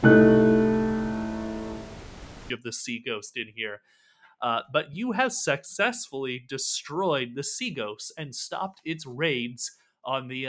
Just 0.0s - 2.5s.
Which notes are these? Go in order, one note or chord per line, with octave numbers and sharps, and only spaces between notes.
C2 A2 A3 D#4 F#6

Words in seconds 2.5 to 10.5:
of the sea ghost in here. Uh, but you have successfully destroyed the Sea Ghost and stopped its raids on the